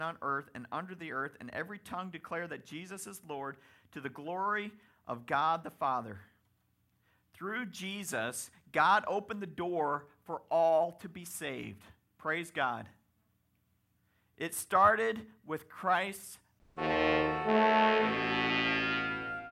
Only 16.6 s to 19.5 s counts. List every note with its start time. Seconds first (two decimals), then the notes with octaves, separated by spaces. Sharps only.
16.78 D#2 F3 F#4 A4
17.46 D#2 A3
18.01 A1 B2
18.64 F5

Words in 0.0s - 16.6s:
on earth and under the earth, and every tongue declare that Jesus is Lord to the glory of God the Father. Through Jesus, God opened the door for all to be saved. Praise God. It started with Christ's